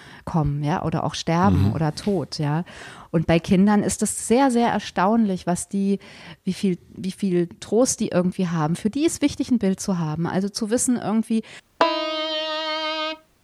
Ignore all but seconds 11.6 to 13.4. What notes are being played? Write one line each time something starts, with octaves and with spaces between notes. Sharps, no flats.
D#4 E4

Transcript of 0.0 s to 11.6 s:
kommen, ja, oder auch Sterben mhm. oder Tod, ja. Und bei Kindern ist es sehr, sehr erstaunlich, was die, wie viel, wie viel Trost die irgendwie haben. Für die ist wichtig, ein Bild zu haben. Also zu wissen irgendwie,